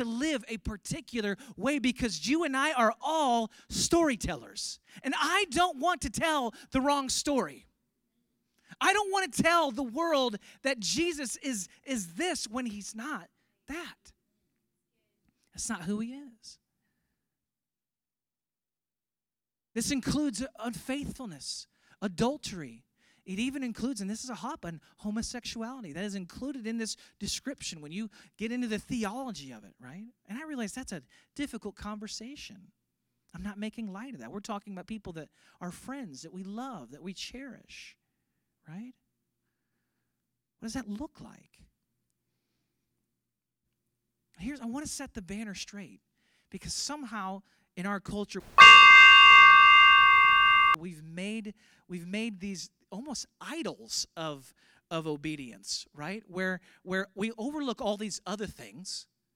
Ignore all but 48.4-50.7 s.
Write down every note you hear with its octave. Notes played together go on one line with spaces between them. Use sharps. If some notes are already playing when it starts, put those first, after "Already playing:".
C#6 D6 G6 C7 F7